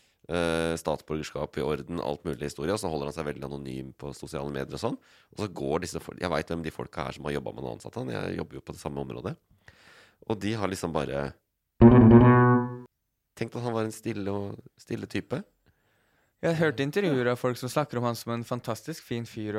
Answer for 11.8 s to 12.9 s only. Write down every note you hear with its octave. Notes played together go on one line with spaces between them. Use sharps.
A#2
B2
A2
A#2
B2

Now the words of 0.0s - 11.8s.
Uh, statsborgerskap i orden, alt mulig historie. Og så holder han seg veldig anonym på sosiale medier og sånn. Og så går disse folk Jeg veit hvem de folka er som har jobba med noen ansatte. Jeg jobber jo på det samme området. Og de har liksom bare